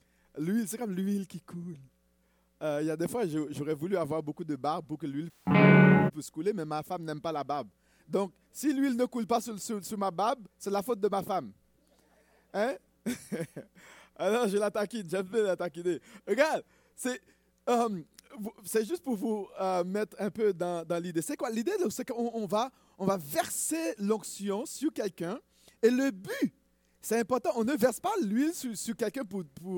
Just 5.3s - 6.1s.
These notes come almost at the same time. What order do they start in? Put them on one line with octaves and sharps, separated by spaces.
F#2 D3 G#3 D#3 F#3